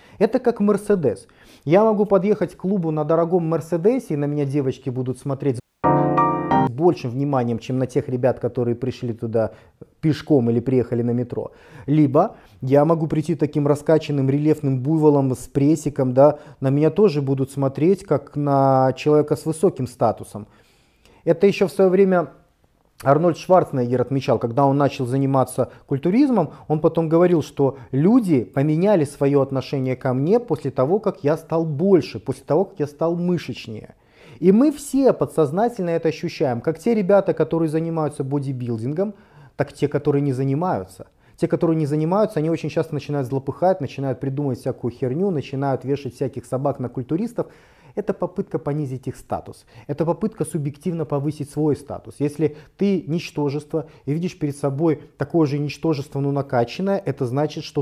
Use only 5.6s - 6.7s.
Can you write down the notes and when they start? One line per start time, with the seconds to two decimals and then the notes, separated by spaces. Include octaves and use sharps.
5.84 D3 F3 C4 D#4 A#5 D6
6.17 A#5 D6
6.51 C3 D#3 G3 G5 A#5